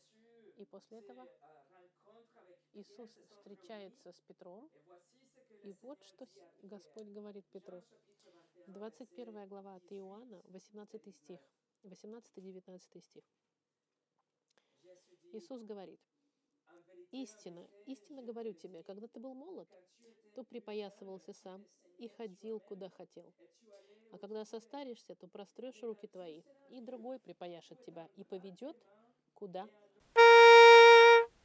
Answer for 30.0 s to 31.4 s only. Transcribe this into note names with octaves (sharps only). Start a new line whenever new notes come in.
A#4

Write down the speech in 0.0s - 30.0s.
И после этого Иисус встречается с Петром. И вот что Господь говорит Петру. 21 глава от Иоанна, 18 стих, 18-19 стих. Иисус говорит, «Истина, истинно говорю тебе, когда ты был молод, то припоясывался сам и ходил, куда хотел. А когда состаришься, то прострешь руки твои, и другой припояшет тебя и поведет, куда